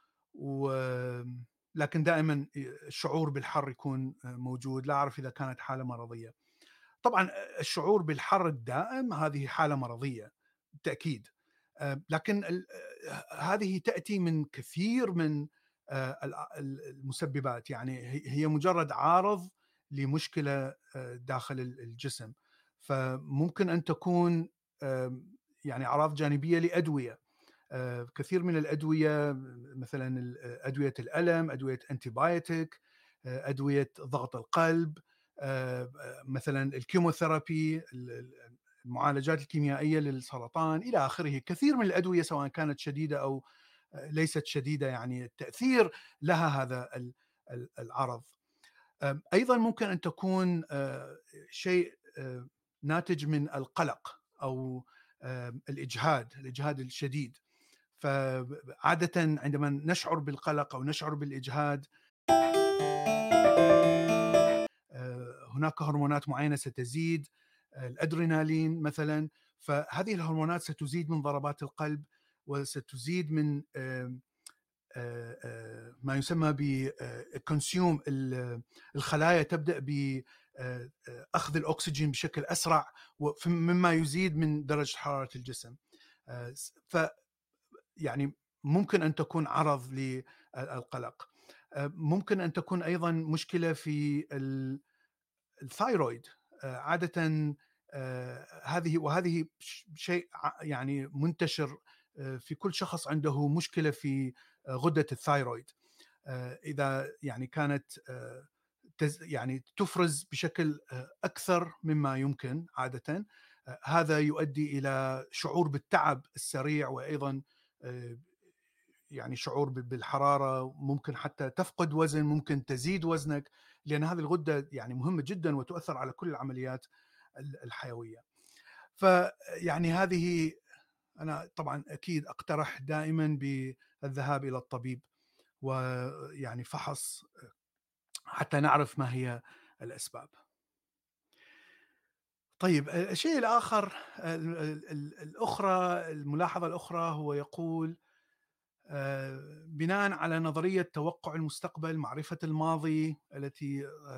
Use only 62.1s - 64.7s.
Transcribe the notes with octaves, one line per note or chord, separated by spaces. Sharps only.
E4 G5
G4
D3
A3
E4 F5
D5
E3 C5
D5
E3
A3
E4 D5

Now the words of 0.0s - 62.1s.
و لكن دائما الشعور بالحر يكون موجود. لا أعرف إذا كانت حالة مرضية. طبعا الشعور بالحر الدائم هذه حالة مرضية بالتأكيد. لكن هذه تأتي من كثير من المسببات. يعني هي مجرد عارض لمشكلة آه، داخل الجسم. فممكن أن تكون يعني أعراض جانبية لأدوية. آه، كثير من الأدوية مثلا أدوية الألم أدوية antibiotic أدوية ضغط القلب مثلا ال chemotherapy المعالجات الكيميائية للسرطان إلى آخره. كثير من الأدوية سواء كانت شديدة أو ليست شديدة يعني التأثير لها هذا العرض. أيضا ممكن أن تكون آه، شيء آه، ناتج من القلق أو الإجهاد الإجهاد الشديد. فعادة عندما نشعر بالقلق أو نشعر بالإجهاد